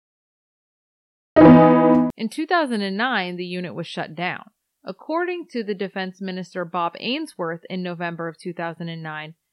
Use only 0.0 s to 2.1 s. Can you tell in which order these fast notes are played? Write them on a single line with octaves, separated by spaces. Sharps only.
D#4 E3 B3